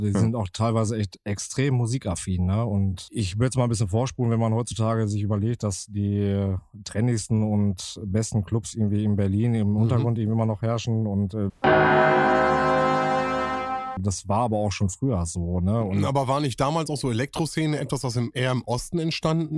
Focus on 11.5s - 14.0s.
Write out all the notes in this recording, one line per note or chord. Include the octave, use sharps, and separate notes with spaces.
G#1 D2 C4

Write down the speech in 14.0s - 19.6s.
das war aber auch schon früher so, ne? Und Aber war nicht damals auch so Elektroszene etwas, was im, eher im Osten entstanden